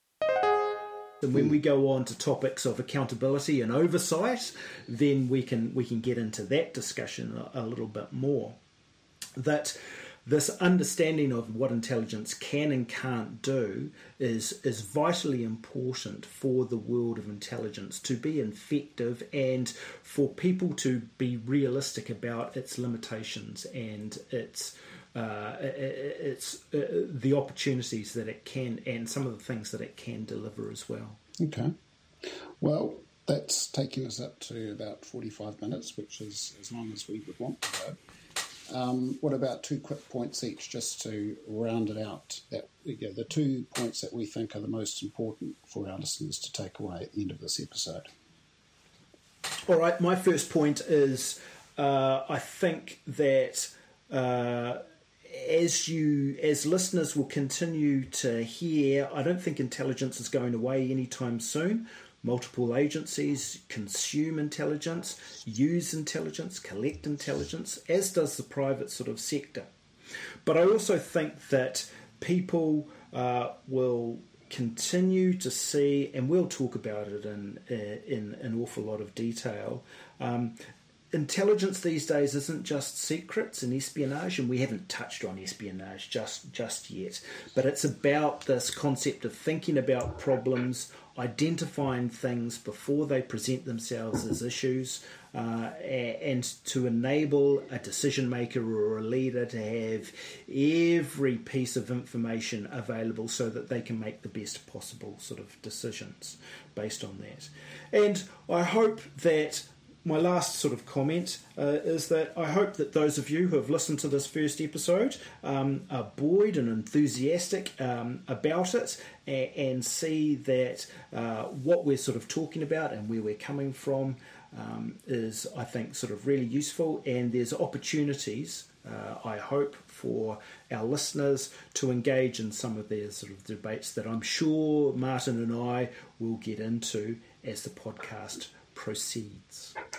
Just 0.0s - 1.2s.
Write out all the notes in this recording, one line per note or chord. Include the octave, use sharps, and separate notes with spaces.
D#5
C5
F#5
G#4